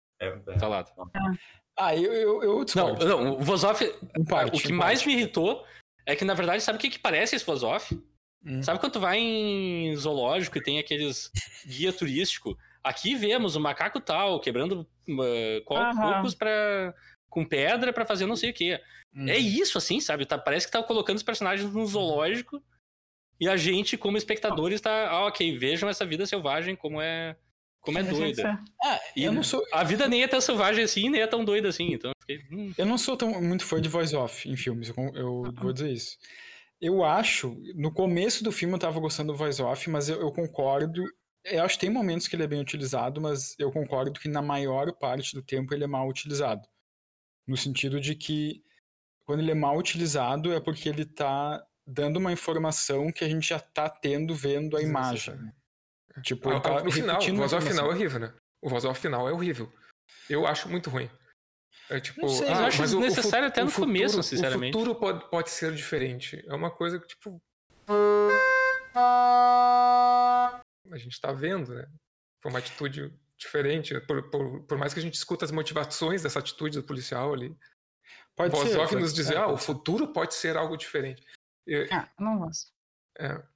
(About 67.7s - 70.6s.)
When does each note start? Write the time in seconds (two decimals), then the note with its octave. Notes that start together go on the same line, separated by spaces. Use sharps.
67.88 G#3
68.29 C5
68.95 B3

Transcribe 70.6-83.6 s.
a gente tá vendo, né? Foi uma atitude diferente. Por, por, por mais que a gente escuta as motivações dessa atitude do policial ali. Pode o ser, nos dizer, é, ah, o futuro pode ser algo diferente. Eu- Ah, não gosto. é.